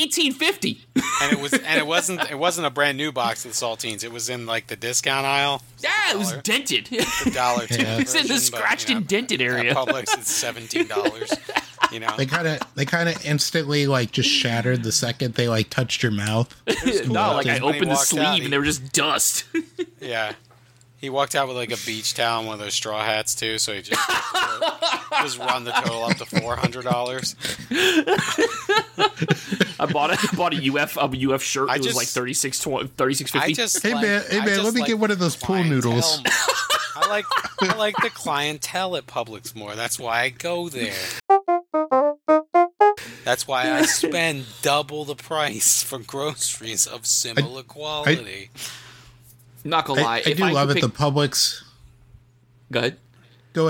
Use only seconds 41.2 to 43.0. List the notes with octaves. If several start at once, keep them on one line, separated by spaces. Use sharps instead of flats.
G4
F4
D#4
C4
D4
D#4
F4
G#4